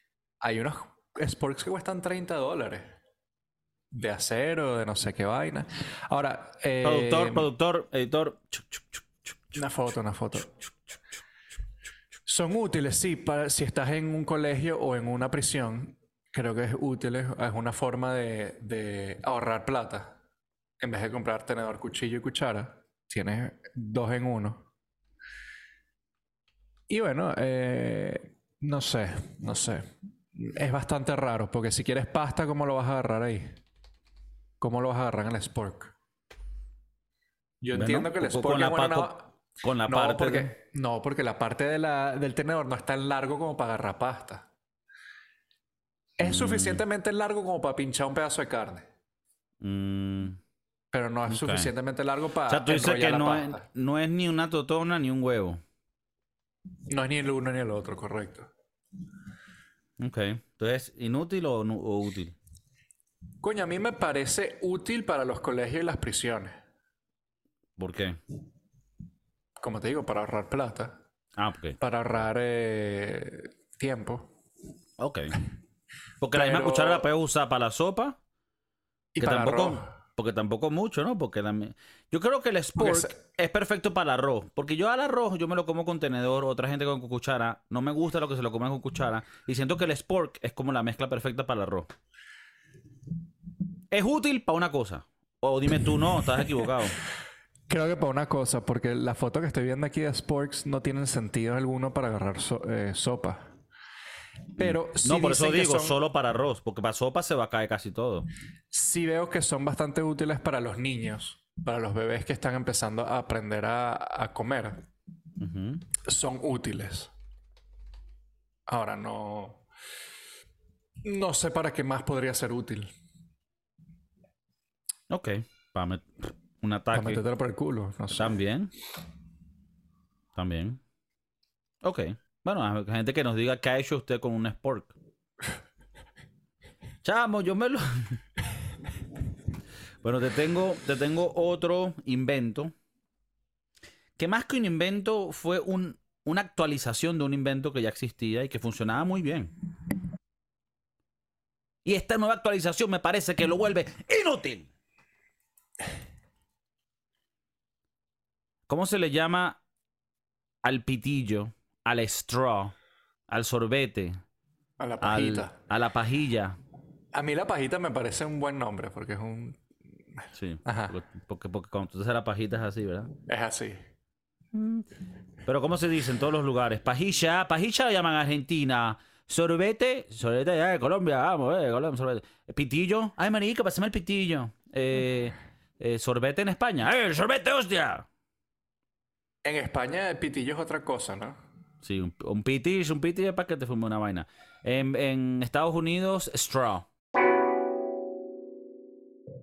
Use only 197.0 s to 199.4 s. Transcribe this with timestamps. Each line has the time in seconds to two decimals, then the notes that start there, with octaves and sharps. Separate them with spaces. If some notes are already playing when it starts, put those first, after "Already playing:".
197.14 B3 C#4 E4 F#4 G4 B4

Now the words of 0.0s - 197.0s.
Hay unos sporks que cuestan 30 dólares. De acero, de no sé qué vaina. Ahora, eh, Productor, productor, editor. Una foto, una foto. Son útiles, sí, para si estás en un colegio o en una prisión. Creo que es útil, es una forma de, de ahorrar plata. En vez de comprar tenedor, cuchillo y cuchara, tienes dos en uno. Y bueno, eh, no sé, no sé. Es bastante raro, porque si quieres pasta, ¿cómo lo vas a agarrar ahí? ¿Cómo lo vas a agarrar en el spork? Yo Bueno, entiendo que el spork con la no- con- la no, parte porque, de- no, porque la parte de la- del tenedor no es tan largo como para agarrar pasta. Es Mm. suficientemente largo como para pinchar un pedazo de carne. Mm, Pero no es suficientemente largo para O sea, tú dices que no es, pasta. no es ni una totona ni un huevo. No es ni el uno ni el otro, correcto. Ok. Entonces, ¿inútil o, o útil? Coño, a mí me parece útil para los colegios y las prisiones. ¿Por qué? Como te digo, para ahorrar plata. Ah, ok. Para ahorrar eh, tiempo. Ok. Porque la misma cuchara la puedes usar para la sopa. Y que para tampoco, arroz. porque tampoco mucho, ¿no? Porque la yo creo que el spork se- es perfecto para el arroz. Porque yo al arroz yo me lo como con tenedor, otra gente con cuchara. No me gusta lo que se lo comen con cuchara. Y siento que el spork es como la mezcla perfecta para el arroz. Es útil para una cosa. O dime tú, no, estás equivocado. Creo que para una cosa, porque la foto que estoy viendo aquí de Sporks no tienen sentido alguno para agarrar so- eh, sopa. Pero sí no, por eso digo, son- solo para arroz. Porque para sopa se va a caer casi todo. sí veo que son bastante útiles para los niños, para los bebés que están empezando a aprender a, a comer. Son útiles. Ahora no. No sé para qué más podría ser útil. Ok. Para un Para ataque. metértelo por el culo. No sé. También. También. Ok. Bueno, hay gente que nos diga qué ha hecho usted con un spork. Chamo, yo me lo. bueno, te tengo, te tengo otro invento. Que más que un invento fue un- una actualización de un invento que ya existía y que funcionaba muy bien. Y esta nueva actualización me parece que lo vuelve inútil. ¿Cómo se le llama al pitillo, al straw, al sorbete, A la al- pajita. a la pajilla? A mí la pajita me parece un buen nombre porque es un. Sí. Ajá. Porque, porque, porque cuando tú haces la pajita es así, ¿verdad? Es así. Pero ¿cómo se dice en todos los lugares? Pajilla, pajilla la llaman en Argentina. Sorbete, sorbete de Colombia, vamos, eh, Colombia, sorbete. Pitillo, ay marica, pásame el pitillo. Eh, eh, sorbete en España, ¡eh, el sorbete, hostia! En España el pitillo es otra cosa, ¿no? Sí, un, un pitillo, un pitillo para que te fume una vaina. En, en Estados Unidos, straw.